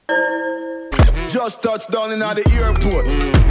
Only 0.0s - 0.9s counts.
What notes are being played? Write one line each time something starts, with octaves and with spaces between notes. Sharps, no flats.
E4 C5 D5